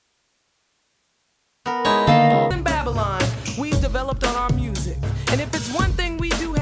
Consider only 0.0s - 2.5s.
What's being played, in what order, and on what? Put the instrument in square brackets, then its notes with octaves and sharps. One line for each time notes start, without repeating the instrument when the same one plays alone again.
[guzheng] B3 A#4
[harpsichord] G#3 C#5 [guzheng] D#4 E4
[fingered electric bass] D3 A#3 [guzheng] D#3 D#5 A5 [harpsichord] A4 [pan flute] F5
[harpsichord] C#2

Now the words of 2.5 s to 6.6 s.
in Babylon, we've developed on our music. And if it's one thing we do